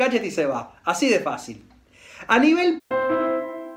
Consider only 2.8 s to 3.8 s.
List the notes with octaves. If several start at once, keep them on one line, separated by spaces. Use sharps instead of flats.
C4 C5
E4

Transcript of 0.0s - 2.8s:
gadget y se va, así de fácil. A nivel